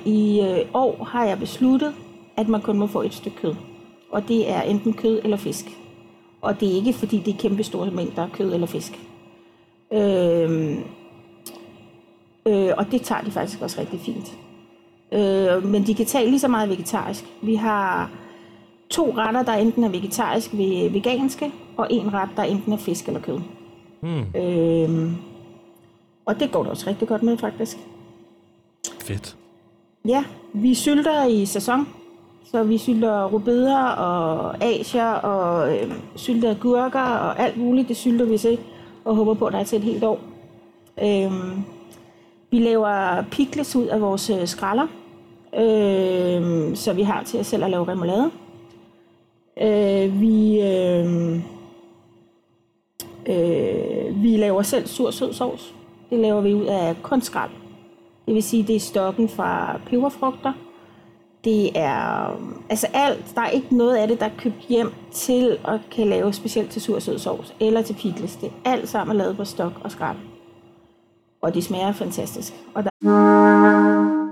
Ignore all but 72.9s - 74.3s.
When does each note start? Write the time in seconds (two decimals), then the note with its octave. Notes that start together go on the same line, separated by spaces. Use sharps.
73.03 G#3 D#4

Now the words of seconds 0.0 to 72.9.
i øh, år har jeg besluttet, at man kun må få et stykke kød. Og det er enten kød eller fisk. Og det er ikke, fordi det er kæmpe store mængder kød eller fisk. Øhm, øh, og det tager de faktisk også rigtig fint. Øh, men de kan tage lige så meget vegetarisk. Vi har to retter, der enten er vegetarisk ved veganske, og en ret, der enten er fisk eller kød. Mm. Øh, og det går da også rigtig godt med, faktisk. Fedt. Ja, vi sylter i sæson. Så vi sylter rubeder og asier og øh, sylter agurker og alt muligt. Det sylter vi til og håber på, at der er til et helt år. Øh, vi laver pickles ud af vores skralder, øh, så vi har til os selv at lave remoulade. Øh, vi, øh, øh, vi laver selv sur sød sovs. Det laver vi ud af kunstskrald. Det vil sige, det er stokken fra peberfrugter. Det er altså alt. Der er ikke noget af det, der er købt hjem til at kan lave specielt til sur sød sovs eller til pickles. Det er alt sammen lavet på stok og skrald. Og de smager fantastisk. Og der